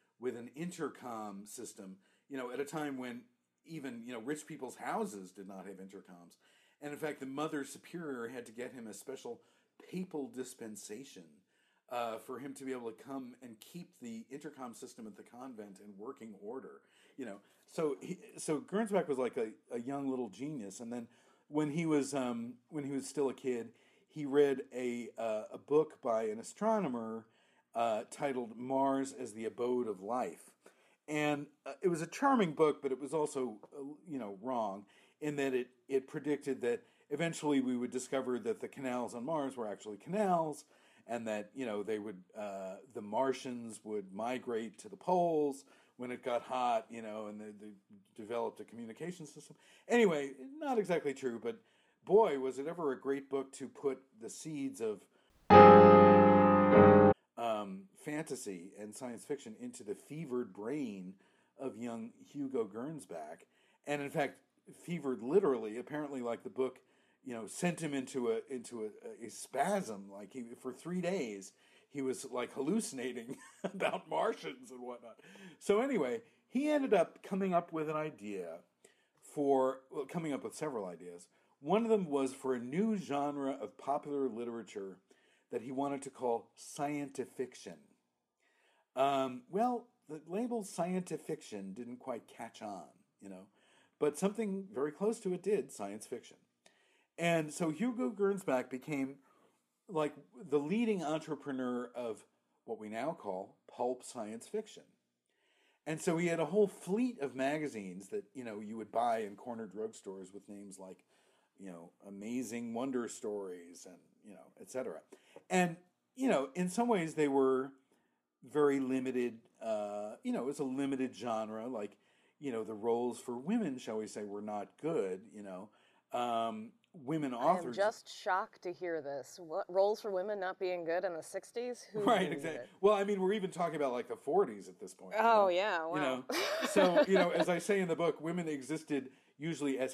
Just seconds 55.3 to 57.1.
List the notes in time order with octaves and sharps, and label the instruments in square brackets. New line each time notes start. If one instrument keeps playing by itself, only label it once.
[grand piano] G2 F3 G#3 C4 G#4 G#5
G2 D#3 G#3 C4